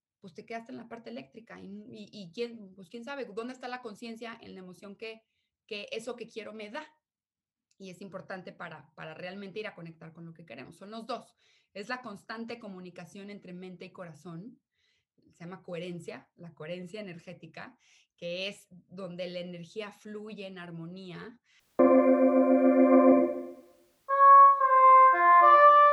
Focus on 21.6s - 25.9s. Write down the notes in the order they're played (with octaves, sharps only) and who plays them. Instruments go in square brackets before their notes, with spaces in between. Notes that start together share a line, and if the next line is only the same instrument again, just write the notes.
[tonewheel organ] C4 F4 C5 D5
[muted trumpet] C#5
C5
F4
D5